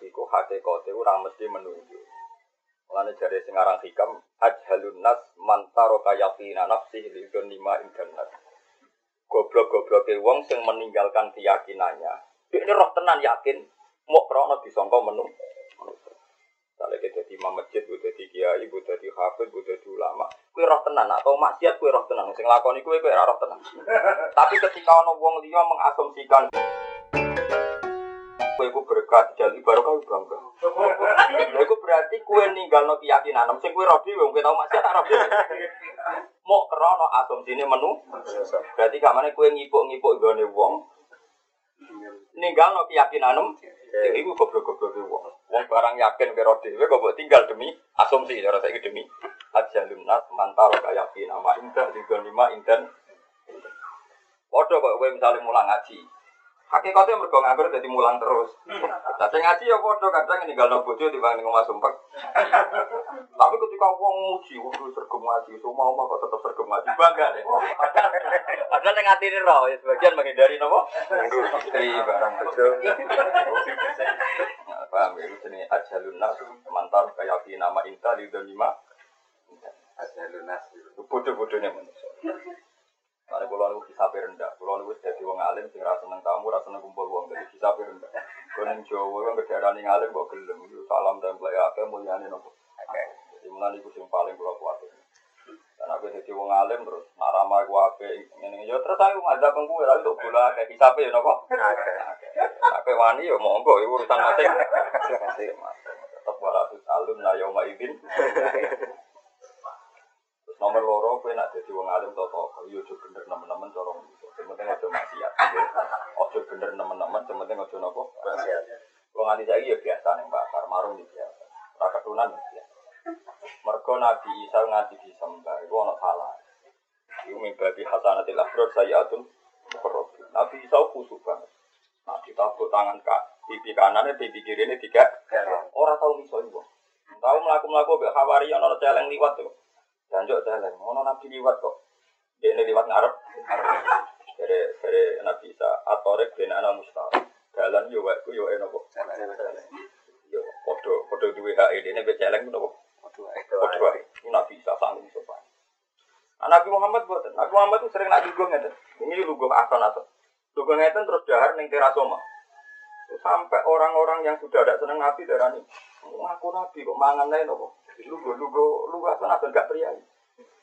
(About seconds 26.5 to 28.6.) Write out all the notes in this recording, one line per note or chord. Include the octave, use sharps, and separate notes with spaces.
A#4 B4 C#5 G5 A5
D2 D4 A4 C#5 D7 E7
B4 C5 G#6
G#4 B4 C#5 D#5 G5 F6
F#4
D#5 F#5 G5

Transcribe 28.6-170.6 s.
kue ku berkah, jadi baru kau bangga. Lha iku berarti kue ninggal no keyakinan. Sing kue roh dhewe, kue tau maksiat roh dhewe. Mau krono asumsine menu. Berarti kamane kue ngipuk-ngipuk gone wong. Ninggal no keyakinan. Ya iku goblok-goblok wong. Wong barang yakin karo dhewe kok mbok tinggal demi asumsi cara saiki demi ajalun nas mantaro kaya nama indah digon lima indan. Padha kok kowe misale mulang ngaji. Hakikatnya mergo nganggur jadi mulang terus. Tapi ngaji ya padha kadang ninggalno bojo dibanding ngomong sumpah. Tapi ketika wong muji, waduh sergem ngaji, semua omah kok tetep sergem ngaji bangga deh. Padahal yang ngatini roh, ya sebagian menghindari nopo. Istri barang bojo. Paham ya, ini ajalun nas, mantar kayak nama inta di lima. Ajalun nas, bodoh-bodohnya manusia. Karena kalau nu bisa rendah, kalau nu jadi wong alim, sing rasa seneng tamu, rasa seneng kumpul wong, jadi bisa rendah. Kalau yang Jawa, yang kedaerah ning alim, kok gelem, salam dan apa, mulyane nopo. Jadi mulai itu yang paling kalau kuat. aku jadi wong alim terus marama aku ape ini yo terus aku ngajak pengku ya untuk bola kayak kisape ya nopo. Ape wani yo monggo itu urusan masing. Tetap waratus alum la yauma idin. Nomor loro kowe nak dadi wong alim to to yo aja bener nemen-nemen cara ngono. Sementing aja maksiat. Aja bener nemen-nemen sementing aja nopo. Wong nganti saiki ya biasa ning bakar marung di biasa. Ora ketunan ya. Mergo Nabi Isa nganti disembah iku ana salah. Iku mimbabi hasanatil afrod sayyatun mukarrabin. Nabi Isa kusuk banget. Nah, ditabuk tangan kak, pipi kanannya, pipi ini tiga. Orang tahu ibu. Tahu melaku melaku be hawari yang orang celeng liwat tuh. Janjok celeng, ono Nabi liwat kok. Dia ini liwat ngarep. Dari dari Nabi Isa atorek ben ana mustahil. Dalan yo wae yo enopo. Yo podo podo duwe hak ini be celeng nopo. Podo wae. Nabi Isa sanggup sopan. Nah, Nabi Muhammad buat Nabi Muhammad itu sering nak lugu ngeten. Ini lugu ason ason. Lugu ngeten terus dahar ning terasoma. Sampai orang-orang yang sudah ada seneng Nabi darani. Ngaku Nabi kok mangan lain apa? Lugu lugu lugu ason ason gak priayi.